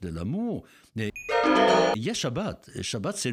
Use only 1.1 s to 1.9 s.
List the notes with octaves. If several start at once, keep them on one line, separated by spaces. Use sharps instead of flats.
D#7
A4 A#4 C5 D5 F5 A#5
C4 D#4 F#4 C5
G3 F#4 A4 B4 E5 F5
F3 D5 E5 A#5 D#6 F#6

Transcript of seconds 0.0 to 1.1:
de l'amour, il